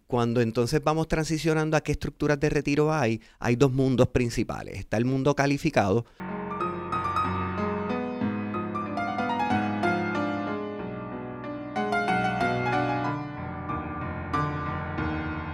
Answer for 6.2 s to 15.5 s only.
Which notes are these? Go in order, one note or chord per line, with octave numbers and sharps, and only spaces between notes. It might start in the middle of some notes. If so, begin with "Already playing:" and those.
Already playing: F#1 F#2
G#3
D6
F3 D#6
F#1 D#6
D6
D#6
F#2
G#3
B3
G#2
F3 D#6
D6
D4
F5
F#5
B3 F5
A#5
G#5
G#2 F#5
F3 F5
D4
G#3
B1
B2
D4
G#3 F#5
F5
B1 F#5
F#5
B2 F5
G#5
D4 F#5
G#5
D3 B5
F1
D#2 D6
F1
D3 D6
F1
D#2